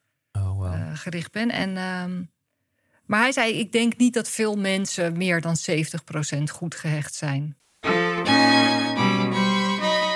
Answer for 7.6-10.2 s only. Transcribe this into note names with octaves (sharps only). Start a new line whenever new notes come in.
F3 A4
A#2 C#4 D#4 G#5 G#6
B2 F#3 G3 C#4 B5 D6
G3 C5 B5 C#6
F#3 D#4 D#5 B5 C#6